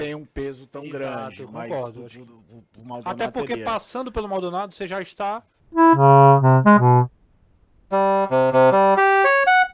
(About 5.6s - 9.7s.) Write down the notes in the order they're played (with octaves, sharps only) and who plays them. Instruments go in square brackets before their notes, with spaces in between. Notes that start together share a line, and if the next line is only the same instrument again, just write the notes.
[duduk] E4
C#3
C3
G#3
B2
[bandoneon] G3
C3
C3
G3
G4
C#5
F#5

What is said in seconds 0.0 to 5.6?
tem um peso tão Exato, grande. eu mas concordo, o- acho o- Maldonado Até porque teria. passando pelo Maldonado, você já está,